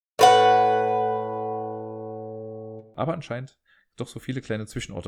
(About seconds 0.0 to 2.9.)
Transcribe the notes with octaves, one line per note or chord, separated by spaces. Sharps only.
A2 B4 F#5